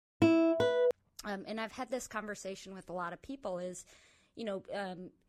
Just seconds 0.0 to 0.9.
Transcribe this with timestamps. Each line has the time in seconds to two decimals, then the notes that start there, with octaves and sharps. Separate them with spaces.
0.22 E4
0.60 B4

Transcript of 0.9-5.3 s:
um, and I've had this conversation with a lot of people is, you know, um,